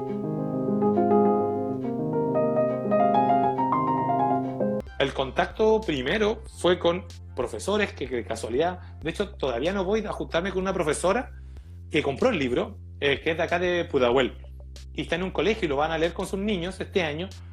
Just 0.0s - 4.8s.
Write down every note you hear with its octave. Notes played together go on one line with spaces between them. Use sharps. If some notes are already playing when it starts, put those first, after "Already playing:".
Already playing: C3 G#4
G#3
D#3
C4
C3
G#3
G#2 G#4
C4 F4
G#3 G#4
G#2 G#4
G#2
C4
C3
A#3
D#3
C3 A#4
C3
D#5
A#3
C3 D#5
C4
G#3
D#5
C3 F5
C3 G#5
C4 F5
C3 G#5
C4 A#5
D#3 C6
C3 A#5
A#5
C3
F5
C4 G#5
C3 F5
C4
G#3 C5